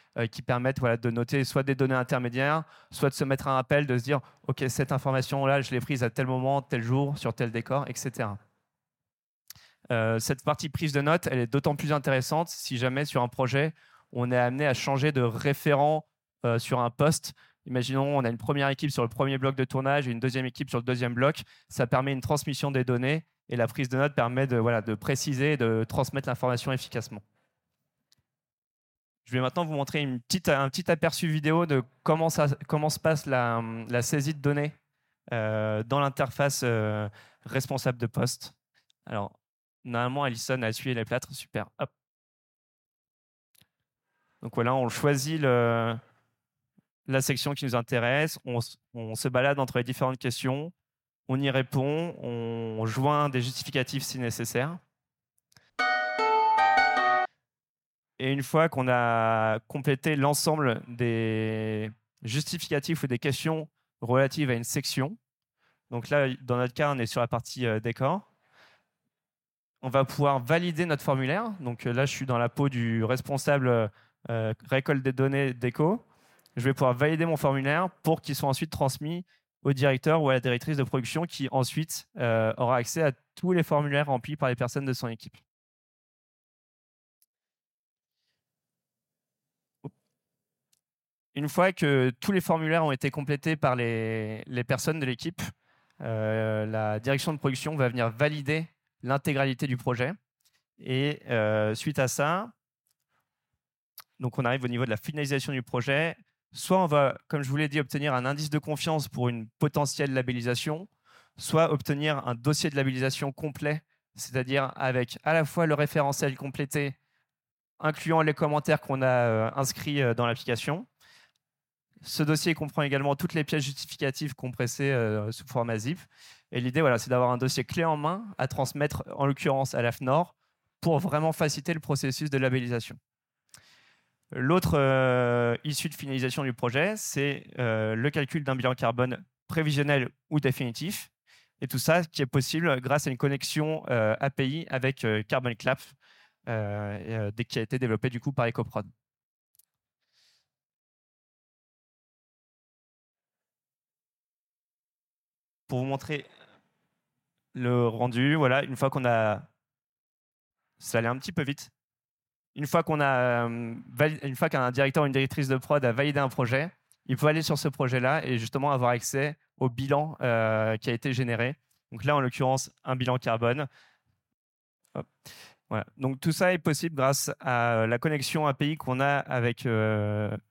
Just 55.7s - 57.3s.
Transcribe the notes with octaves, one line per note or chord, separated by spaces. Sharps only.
D#5 F#5
A4
D#5 G5
F#5
F#4 D#5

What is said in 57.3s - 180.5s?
Et une fois qu'on a complété l'ensemble des justificatifs ou des questions relatives à une section, donc là, dans notre cas, on est sur la partie euh, décor, on va pouvoir valider notre formulaire. Donc euh, là, je suis dans la peau du responsable euh, récolte des données déco je vais pouvoir valider mon formulaire pour qu'il soit ensuite transmis au directeur ou à la directrice de production qui ensuite euh, aura accès à tous les formulaires remplis par les personnes de son équipe. Une fois que tous les formulaires ont été complétés par les, personnes de l'équipe, euh, la direction de production va venir valider l'intégralité du projet. Et euh, suite à ça, donc on arrive au niveau de la finalisation du projet. Soit on va, comme je vous l'ai dit, obtenir un indice de confiance pour une potentielle labellisation, soit obtenir un dossier de labellisation complet, c'est-à-dire avec à la fois le référentiel complété, incluant les commentaires qu'on a euh, inscrits euh, dans l'application. Ce dossier comprend également toutes les pièces justificatives compressées euh, sous format zip. Et l'idée, voilà, c'est d'avoir un dossier clé en main à transmettre, en l'occurrence à l'AFNOR, pour vraiment faciliter le processus de labellisation. L'autre euh, issue de finalisation du projet, c'est euh, le calcul d'un bilan carbone prévisionnel ou définitif. Et tout ça qui est possible grâce à une connexion euh, API avec Carbon Clap, qui a été développé du coup par EcoProd. Pour vous montrer le rendu, voilà, une fois qu'on a, ça allait un petit peu vite, une fois qu'on a euh, une fois qu'un directeur ou une directrice de prod a validé un projet, il peut aller sur ce projet-là et justement avoir accès au bilan euh, qui a été généré. Donc là, en l'occurrence, un bilan carbone. Donc tout ça est possible grâce à la connexion API qu'on a avec euh,